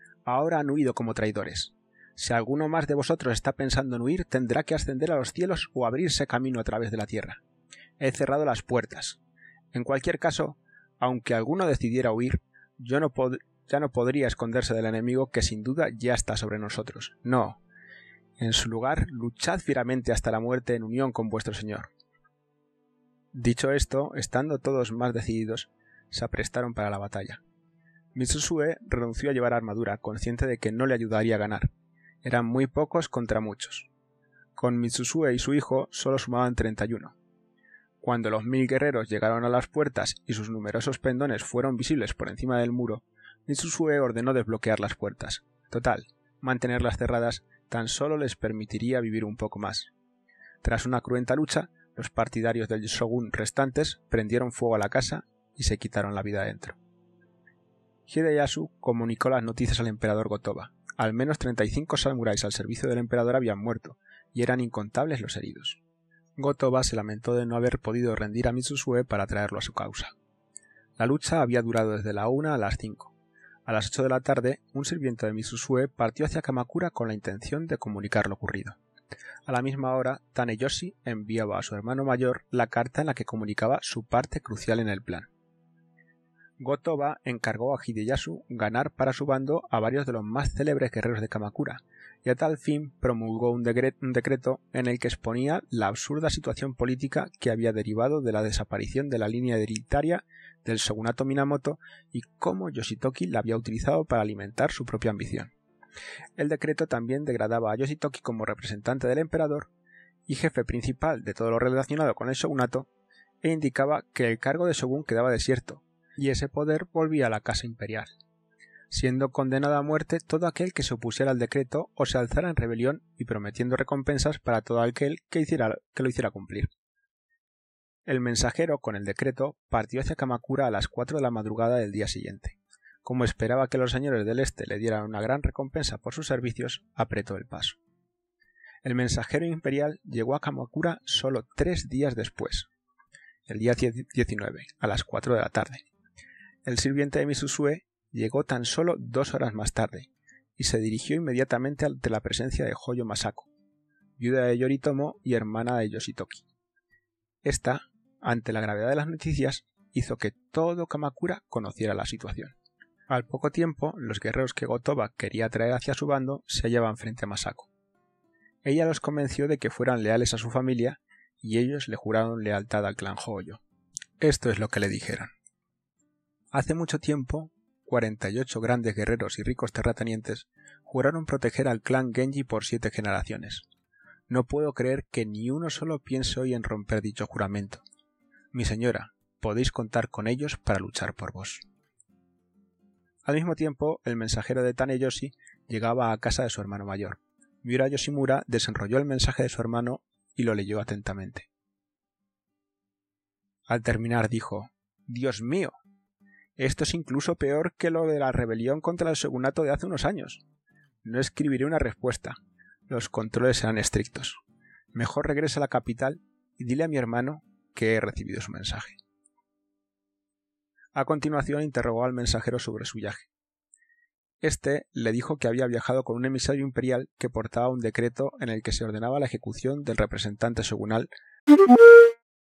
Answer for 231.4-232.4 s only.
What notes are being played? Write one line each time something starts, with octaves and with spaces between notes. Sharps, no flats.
D4
G4
B3
A#4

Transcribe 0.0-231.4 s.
ahora han huido como traidores. Si alguno más de vosotros está pensando en huir, tendrá que ascender a los cielos o abrirse camino a través de la tierra. He cerrado las puertas. En cualquier caso, aunque alguno decidiera huir, yo no ya no podría esconderse del enemigo que sin duda ya está sobre nosotros. No. En su lugar, luchad fieramente hasta la muerte en unión con vuestro Señor. Dicho esto, estando todos más decididos, se aprestaron para la batalla. Mitsusue renunció a llevar armadura, consciente de que no le ayudaría a ganar, eran muy pocos contra muchos. Con Mitsusue y su hijo solo sumaban 31. Cuando los mil guerreros llegaron a las puertas y sus numerosos pendones fueron visibles por encima del muro, Mitsusue ordenó desbloquear las puertas. Total, mantenerlas cerradas tan solo les permitiría vivir un poco más. Tras una cruenta lucha, los partidarios del shogun restantes prendieron fuego a la casa y se quitaron la vida adentro. Hideyasu comunicó las noticias al emperador Gotoba, al menos 35 samuráis al servicio del emperador habían muerto, y eran incontables los heridos. Gotoba se lamentó de no haber podido rendir a Mitsusue para traerlo a su causa. La lucha había durado desde la una a las cinco. A las ocho de la tarde, un sirviente de Mitsusue partió hacia Kamakura con la intención de comunicar lo ocurrido. A la misma hora, Taneyoshi enviaba a su hermano mayor la carta en la que comunicaba su parte crucial en el plan. Gotoba encargó a Hideyasu ganar para su bando a varios de los más célebres guerreros de Kamakura, y a tal fin promulgó un, decreto en el que exponía la absurda situación política que había derivado de la desaparición de la línea hereditaria del shogunato Minamoto y cómo Yoshitoki la había utilizado para alimentar su propia ambición. El decreto también degradaba a Yoshitoki como representante del emperador y jefe principal de todo lo relacionado con el shogunato, e indicaba que el cargo de shogun quedaba desierto, y ese poder volvía a la casa imperial, siendo condenado a muerte todo aquel que se opusiera al decreto o se alzara en rebelión y prometiendo recompensas para todo aquel que, hiciera, que lo hiciera cumplir. El mensajero, con el decreto, partió hacia Kamakura a las cuatro de la madrugada del día siguiente. Como esperaba que los señores del Este le dieran una gran recompensa por sus servicios, apretó el paso. El mensajero imperial llegó a Kamakura solo tres días después, el día 19, a las cuatro de la tarde, el sirviente de Misusue llegó tan solo dos horas más tarde y se dirigió inmediatamente ante la presencia de Hoyo Masako, viuda de Yoritomo y hermana de Yoshitoki. Esta, ante la gravedad de las noticias, hizo que todo Kamakura conociera la situación. Al poco tiempo, los guerreros que Gotoba quería traer hacia su bando se hallaban frente a Masako. Ella los convenció de que fueran leales a su familia y ellos le juraron lealtad al clan Hoyo. Esto es lo que le dijeron. Hace mucho tiempo, 48 grandes guerreros y ricos terratenientes juraron proteger al clan Genji por siete generaciones. No puedo creer que ni uno solo piense hoy en romper dicho juramento. Mi señora, podéis contar con ellos para luchar por vos. Al mismo tiempo, el mensajero de Taneyoshi llegaba a casa de su hermano mayor. Miura Yoshimura desenrolló el mensaje de su hermano y lo leyó atentamente. Al terminar dijo Dios mío, esto es incluso peor que lo de la rebelión contra el segunato de hace unos años. No escribiré una respuesta. Los controles serán estrictos. Mejor regresa a la capital y dile a mi hermano que he recibido su mensaje. A continuación interrogó al mensajero sobre su viaje. Este le dijo que había viajado con un emisario imperial que portaba un decreto en el que se ordenaba la ejecución del representante shogunal